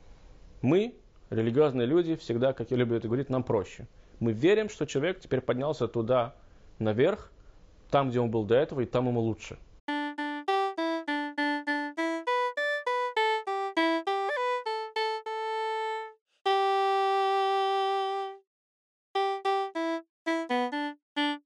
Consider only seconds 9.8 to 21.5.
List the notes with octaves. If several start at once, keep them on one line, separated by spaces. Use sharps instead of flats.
D4
D4
G4
E4
D4
D4
D4
E4
B4
D5
B4
A4
G4
E4
G4
D5
B4
A4
A4
A4
G4
G4
G4
E4
E4
B3
D4
D4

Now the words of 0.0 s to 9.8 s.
Мы, религиозные люди, всегда, как я люблю это говорить, нам проще. Мы верим, что человек теперь поднялся туда, наверх, там, где он был до этого, и там ему лучше.